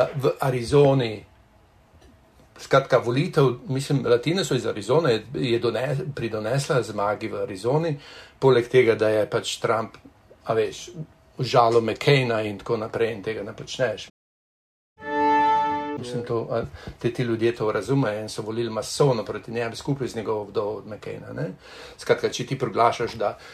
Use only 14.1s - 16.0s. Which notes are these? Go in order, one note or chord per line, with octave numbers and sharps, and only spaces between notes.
D4 A4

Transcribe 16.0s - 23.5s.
Mislim, to, te ti ljudje to razumejo in so volili masovno proti njemu skupaj z njegovo vdovo od McCaina. Ne? Skratka, če ti proglašaš, da